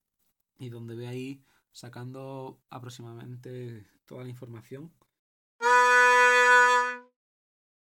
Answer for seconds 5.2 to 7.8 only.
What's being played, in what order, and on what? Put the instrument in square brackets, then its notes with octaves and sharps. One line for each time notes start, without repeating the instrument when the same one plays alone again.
[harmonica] B3 B4